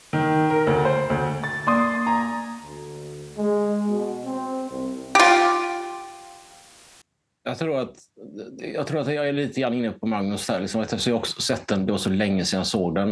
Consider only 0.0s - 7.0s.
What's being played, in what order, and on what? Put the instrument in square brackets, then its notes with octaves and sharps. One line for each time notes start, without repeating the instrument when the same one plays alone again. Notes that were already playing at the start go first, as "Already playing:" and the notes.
[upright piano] D#3
A#4
D2
C5
D2
A6
[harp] A#3 D4 [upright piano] D5 C6 D#6
[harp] G#5 [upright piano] A#5
[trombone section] D2
G#3
B2
C4
C2
[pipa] F4 G4